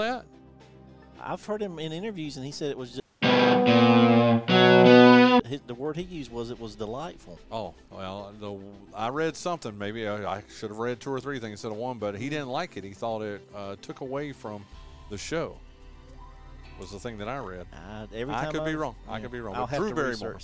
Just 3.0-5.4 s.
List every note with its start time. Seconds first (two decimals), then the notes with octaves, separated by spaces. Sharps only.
3.24 B2 G3 B3
3.67 A#2
4.50 B2 F#3
4.86 B3